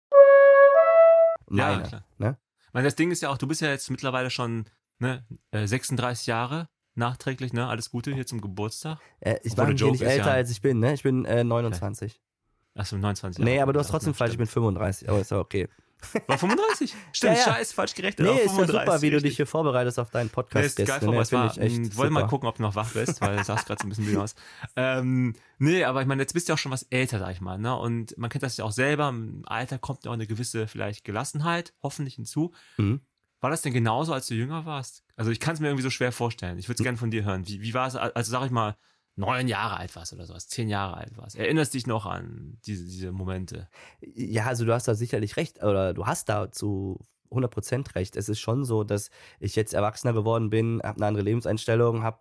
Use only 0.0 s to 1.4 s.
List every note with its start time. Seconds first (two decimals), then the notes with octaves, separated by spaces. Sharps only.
0.14 C#5
0.76 E5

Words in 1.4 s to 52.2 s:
Ja, Meine, klar. ne? Ich meine, das Ding ist ja auch, du bist ja jetzt mittlerweile schon ne, äh, 36 Jahre nachträglich, ne? Alles Gute hier zum Geburtstag. Äh, ich war nicht älter ja- als ich bin, ne? Ich bin äh, 29. Achso, 29 Nee, Jahre. aber du hast Ja, trotzdem ja, falsch, ich bin stimmt. 35, aber ist ja okay. War 35? Stimmt, Ja, ja. scheiß, falsch gerechnet. Nee, ist ja 35, super, wie du dich hier vorbereitest auf deinen Nee, Podcast. ist geil ne? Finde ich echt Hm, Wollte mal gucken, ob du noch wach bist, weil du sahst gerade so ein bisschen müde aus. Ähm, nee, aber ich meine, jetzt bist du auch schon was älter, sag ich mal, ne? Und man kennt das ja auch selber. Im Alter kommt ja auch eine gewisse vielleicht Gelassenheit, hoffentlich hinzu. Mhm. War das denn genauso, als du jünger warst? Also ich kann es mir irgendwie so schwer vorstellen. Ich würde es Hm. gerne von dir hören. Wie, wie war es, also sag ich mal, neun Jahre alt warst oder sowas, zehn Jahre alt warst? Erinnerst dich noch an diese, diese Momente? Ja, also du hast da sicherlich recht, oder du hast da zu 100% recht. Es ist schon so, dass ich jetzt erwachsener geworden bin, habe eine andere Lebenseinstellung, habe